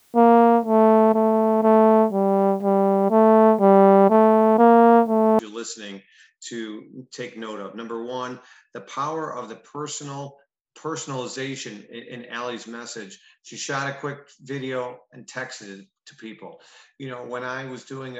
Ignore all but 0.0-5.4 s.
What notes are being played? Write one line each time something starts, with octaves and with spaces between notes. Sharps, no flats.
A#3
A3
A3
A3
G3
G3
A3
G3
A3
A#3
A3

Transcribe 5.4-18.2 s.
you listening to take note of. Number one, the power of the personal personalization in, in Allie's message. She shot a quick video and texted it to people. You know, when I was doing,